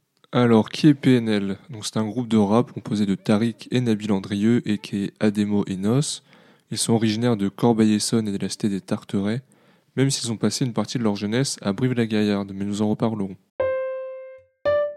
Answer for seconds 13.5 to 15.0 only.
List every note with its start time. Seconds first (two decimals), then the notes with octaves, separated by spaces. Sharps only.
13.60 C5
14.65 D5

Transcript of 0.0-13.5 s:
Alors, qui est PNL Donc, c'est un groupe de rap composé de Tariq et Nabil Andrieux et qui est Ademo et Nos. Ils sont originaires de Corbeil-Essonne et de la cité des Tarterets, même s'ils ont passé une partie de leur jeunesse à Brive-la-Gaillarde, mais nous en reparlerons.